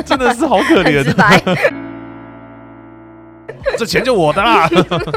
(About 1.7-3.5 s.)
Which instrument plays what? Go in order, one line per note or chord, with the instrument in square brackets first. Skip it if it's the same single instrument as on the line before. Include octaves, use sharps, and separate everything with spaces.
[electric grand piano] A#1 E4 [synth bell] C#4